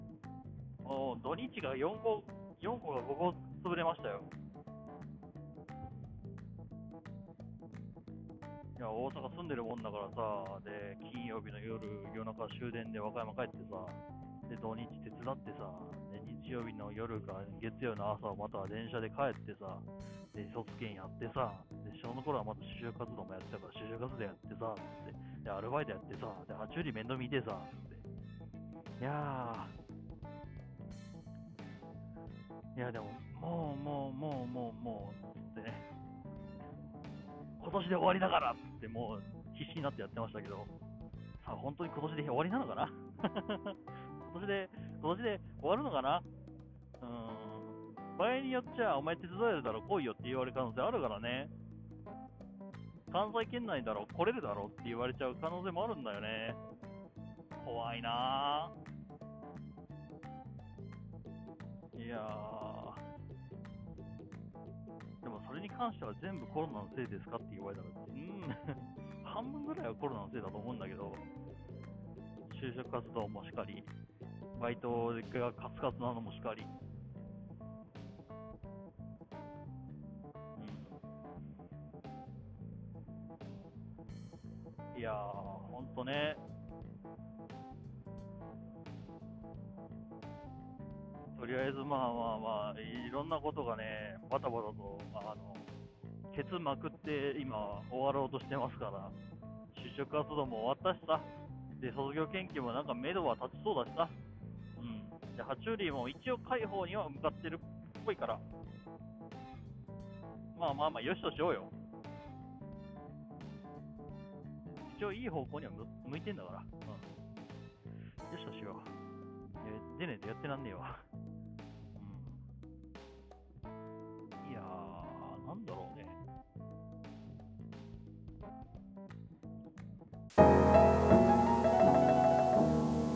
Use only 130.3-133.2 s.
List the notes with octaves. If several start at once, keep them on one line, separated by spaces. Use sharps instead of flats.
E1 E2 C#3 F#3 D#5
E5
B1 A#2 F#3 E5
G#5
A#5
E5
F#5
E5
E2 C#3 F#3 F#5
E5
F#5
E5
F#5
E5
F#5
E5
F#5
E1 D#2 D#3 E5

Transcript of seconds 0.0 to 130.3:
もう土日が4個、4個が5個 潰れましたよ。いや、大阪住んでるもんだからさ、で、金曜日の夜、夜中終電で和歌山帰ってさ、で、土日手伝ってさ、で、日曜日の夜か月曜の朝また電車で帰ってさ、で、卒検やってさ、で、その頃はまた就職活動もやってたから、就職活動やってさ、って、で、アルバイトやってさ、で、爬虫類面倒見てさ、つって。いやー、いや、でも、もう、もう、もう、もう、もう、つってね、今年で終わりだからつって、もう必死になってやってましたけど、さあ、本当に今年で終わりなのかな？今年で、今年で終わるのかな？うーん。場合によっちゃ、お前手伝えるだろ、来いよって言われる可能性あるからね。関西圏内だろ、来れるだろって言われちゃう可能性もあるんだよね。怖いなぁ。いやー。でもそれに関しては全部コロナのせいですかって言われたら、うん、半分ぐらいはコロナのせいだと思うんだけど、就職活動もしかり、バイトがカツカツなのもしかり。いやー、ほんとね。とりあえずまあまあまあ、いろんなことがね、バタバタと、あの、ケツまくって今終わろうとしてますから、就職活動も終わったしさ、で、卒業研究もなんか目処は立ちそうだしさ、うん。で、爬虫類も一応解放には向かってるっぽいから、まあまあまあ、よしとしようよ。一応いい方向には向いてんだから。うん。よしとしよう。でねえとやってなんねえわ。うん。いやー、なんだろうね。